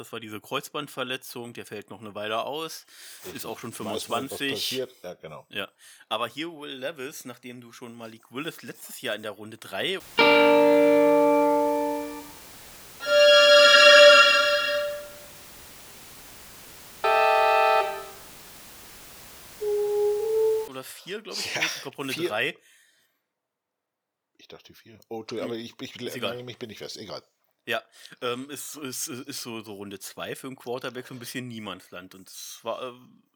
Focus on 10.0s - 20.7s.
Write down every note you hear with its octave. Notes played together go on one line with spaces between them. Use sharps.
D4 A#4
D5 F6 G#6 A#6
G4 A4 D#5 E5
G#4
A4